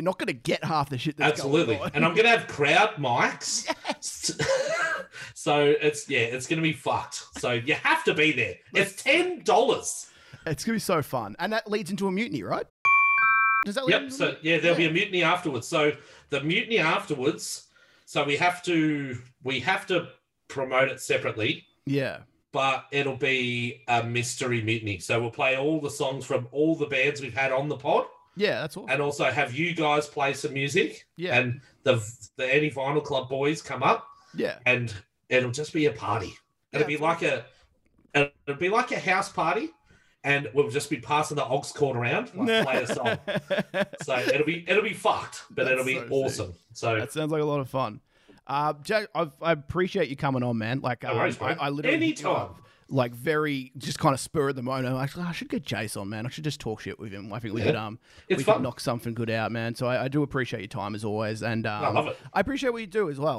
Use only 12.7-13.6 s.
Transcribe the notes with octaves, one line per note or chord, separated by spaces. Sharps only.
C#6 D7
E6 G6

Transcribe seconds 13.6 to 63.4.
Does that? lead Yep. So yeah, there'll be a mutiny afterwards. So the mutiny afterwards. So we have to we have to promote it separately, yeah, but it'll be a mystery mutiny. So we'll play all the songs from all the bands we've had on the pod, yeah, that's all. and also have you guys play some music. Yeah. And the the Any Vinyl Club boys come up, Yeah, and it'll just be a party. It'll Yeah, be like a it'll be like a house party. And we'll just be passing the aux cord around, like play a song. So it'll be it'll be fucked, but That's it'll be so sick. awesome. So that sounds like a lot of fun. Uh, Jack, I've, I appreciate you coming on, man. Like, um, worries. I, I literally Anytime. like very just kind of spur of the moment. I'm like, "Oh, I should get Jace on, man. I should just talk shit with him. I think we Yeah. could um It's we fun. could knock something good out, man. So I, I do appreciate your time as always, and um, I love it. I appreciate what you do as well.